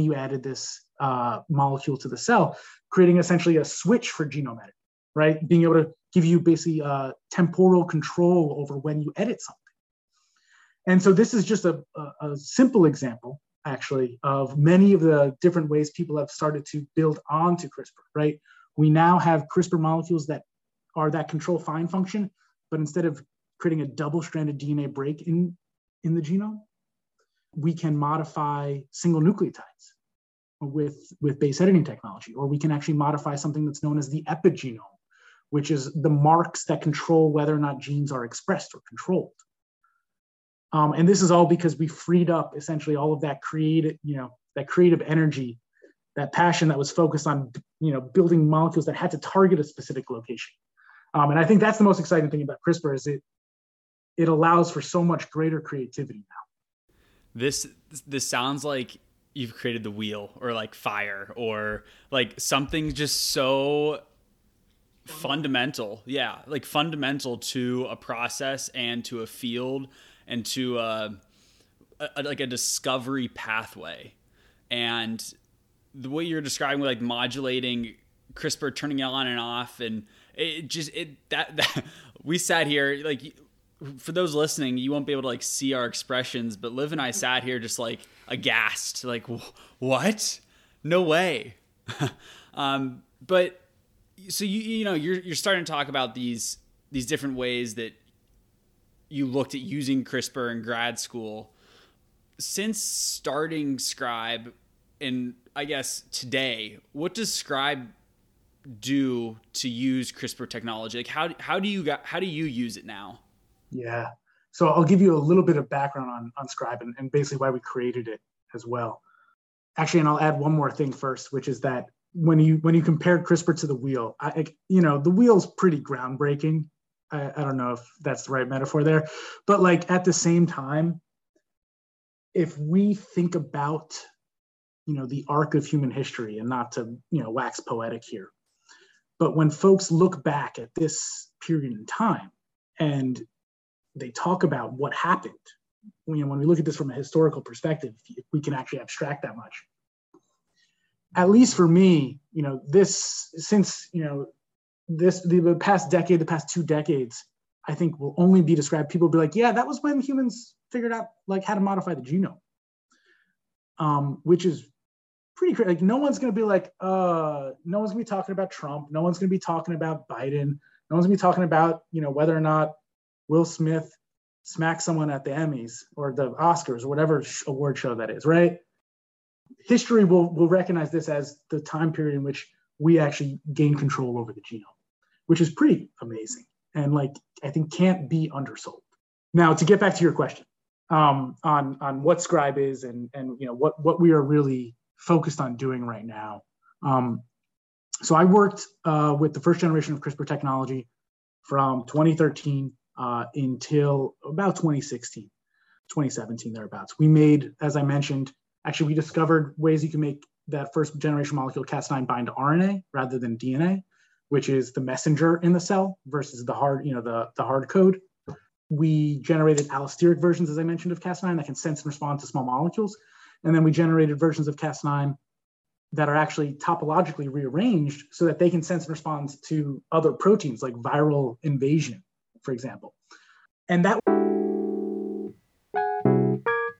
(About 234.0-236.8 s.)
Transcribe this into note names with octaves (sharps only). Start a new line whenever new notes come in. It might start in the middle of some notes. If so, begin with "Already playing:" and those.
G#3 D4 E4 F#4 G4 A4
G#4 F#5 G#5
C3 G3 E4 F#4 G#4
A#4 D6 G#6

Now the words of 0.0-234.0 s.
you added this uh, molecule to the cell, creating essentially a switch for genome editing, right? Being able to give you basically uh, temporal control over when you edit something. And so this is just a, a, simple example, actually, of many of the different ways people have started to build onto CRISPR, right? We now have CRISPR molecules that are that control find function, but instead of creating a double-stranded DNA break in, in the genome, we can modify single nucleotides with, with base editing technology, or we can actually modify something that's known as the epigenome, which is the marks that control whether or not genes are expressed or controlled. Um, and this is all because we freed up essentially all of that creative, you know, that creative energy that passion that was focused on you know building molecules that had to target a specific location. Um, and i think that's the most exciting thing about crispr is it it allows for so much greater creativity now. This this sounds like you've created the wheel or like fire or like something just so fundamental. Yeah like fundamental to a process and to a field and to a, a like a discovery pathway. And the way you're describing like modulating CRISPR turning it on and off and it just it that, that we sat here like for those listening you won't be able to like see our expressions but liv and i sat here just like aghast like what? No way. Um, but so you you know you're you're starting to talk about these these different ways that you looked at using crispr in grad school. Since starting scribe and I guess today, what does Scribe do to use CRISPR technology? Like how how do you got, how do you use it now? Yeah. So I'll give you a little bit of background on on Scribe and, and basically why we created it as well. Actually, and I'll add one more thing first, which is that when you when you compare CRISPR to the wheel, I, you know the wheel's pretty groundbreaking. I, I don't know if that's the right metaphor there, but like at the same time, if we think about you know the arc of human history and not to you know wax poetic here. But when folks look back at this period in time and they talk about what happened you know when we look at this from a historical perspective we can actually abstract that much at least for me you know this since you know this the, past decade the past two decades i think will only be described people will be like yeah that was when humans figured out like how to modify the genome um, which is pretty crazy. Like no one's going to be like, uh, no one's going to be talking about Trump. No one's going to be talking about Biden. No one's going to be talking about, you know, whether or not Will Smith smack someone at the Emmys or the Oscars or whatever award show that is, right? History will, will recognize this as the time period in which we actually gain control over the genome, which is pretty amazing and like I think can't be undersold. Now to get back to your question um, on on what Scribe is and and you know what what we are really focused on doing right now. Um, so I worked uh, with the first generation of CRISPR technology from 2013 uh, until about 2016, 2017 thereabouts. We made, as I mentioned, actually we discovered ways you can make that first generation molecule Cas9 bind to RNA rather than DNA, which is the messenger in the cell versus the hard, you know, the, the hard code. We generated allosteric versions, as I mentioned, of Cas9 that can sense and respond to small molecules. And then we generated versions of Cas9 that are actually topologically rearranged so that they can sense and respond to other proteins like viral invasion, for example. And that